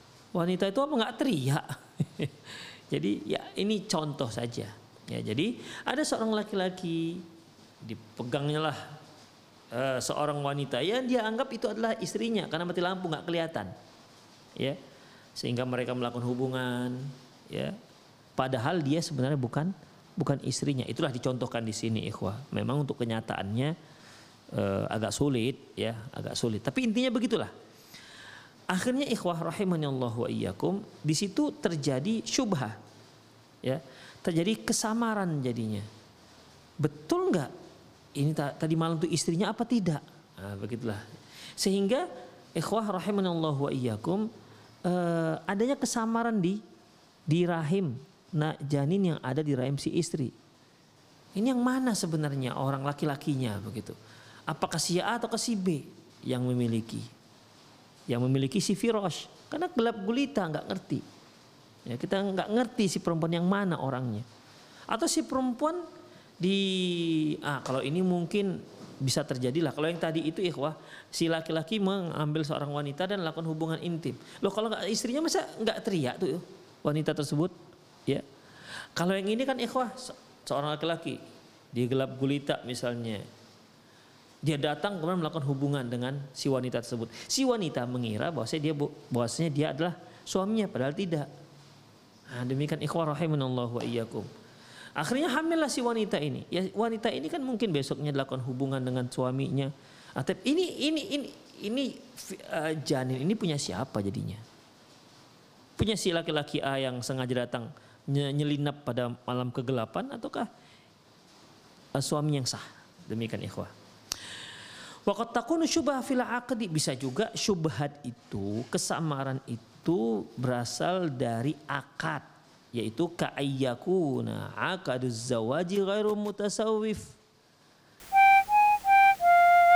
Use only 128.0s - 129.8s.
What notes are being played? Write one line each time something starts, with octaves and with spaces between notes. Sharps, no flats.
G5
G#5
G5
F5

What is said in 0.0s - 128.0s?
wanita itu apa nggak teriak? jadi ya ini contoh saja. Ya, jadi ada seorang laki-laki dipegangnya lah uh, seorang wanita yang dia anggap itu adalah istrinya karena mati lampu nggak kelihatan. Ya, sehingga mereka melakukan hubungan. Ya, Padahal dia sebenarnya bukan bukan istrinya. Itulah dicontohkan di sini ikhwah. Memang untuk kenyataannya uh, agak sulit ya, agak sulit. Tapi intinya begitulah. Akhirnya ikhwah Allah wa iyyakum, di situ terjadi syubhah. Ya, terjadi kesamaran jadinya. Betul nggak? Ini tadi malam itu istrinya apa tidak? Nah, begitulah. Sehingga ikhwah Allah wa iyyakum uh, adanya kesamaran di di rahim nak janin yang ada di rahim si istri. Ini yang mana sebenarnya orang laki-lakinya begitu? Apakah si A atau si B yang memiliki? Yang memiliki si Firosh. Karena gelap gulita nggak ngerti. Ya, kita nggak ngerti si perempuan yang mana orangnya. Atau si perempuan di ah kalau ini mungkin bisa terjadi lah. Kalau yang tadi itu ikhwah, si laki-laki mengambil seorang wanita dan lakukan hubungan intim. Loh kalau istrinya masa nggak teriak tuh wanita tersebut? Ya. Kalau yang ini kan ikhwah seorang laki-laki di gelap gulita misalnya dia datang kemudian melakukan hubungan dengan si wanita tersebut. Si wanita mengira bahwasanya dia bahwasanya dia adalah suaminya padahal tidak. Nah, demikian ikhwah rahimanallahu wa iyyakum. Akhirnya hamillah si wanita ini. Ya wanita ini kan mungkin besoknya dilakukan hubungan dengan suaminya. Atau ini ini ini ini uh, janin ini punya siapa jadinya? Punya si laki-laki A yang sengaja datang nyelinap pada malam kegelapan ataukah uh, suami yang sah? Demikian ikhwah. Waqat takunu syubah fil aqdi. Bisa juga syubhat itu kesamaran itu berasal dari akad yaitu ka'ayyakuna aqaduz zawaji ghairu mutasawwif